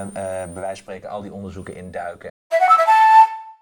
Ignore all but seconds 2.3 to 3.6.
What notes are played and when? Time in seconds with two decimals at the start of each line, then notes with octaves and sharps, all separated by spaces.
2.51 E5
2.60 F#5
2.69 E6
2.77 E5
2.86 A5